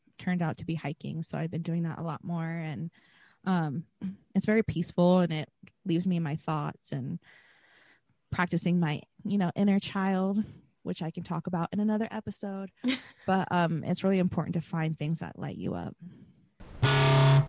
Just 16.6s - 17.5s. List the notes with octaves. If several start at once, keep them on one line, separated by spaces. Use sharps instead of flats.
C#3 E5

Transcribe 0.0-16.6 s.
turned out to be hiking. So I've been doing that a lot more. And um, it's very peaceful and it leaves me in my thoughts and practicing my, you know, inner child, which I can talk about in another episode. but um, it's really important to find things that light you up.